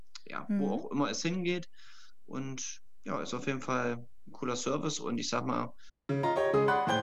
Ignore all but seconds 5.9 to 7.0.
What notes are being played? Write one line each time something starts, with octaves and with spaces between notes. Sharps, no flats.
C#3
F4 D#5 A#5
G4 C#5 D#5
C#3 G#3 G#4 D#6
D5 F#5 B5 C6 F#6
A2 C5 G5 G6 G7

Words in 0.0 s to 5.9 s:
ja, mhm. wo auch immer es hingeht. Und ja, ist auf jeden Fall cooler Service und ich sag mal,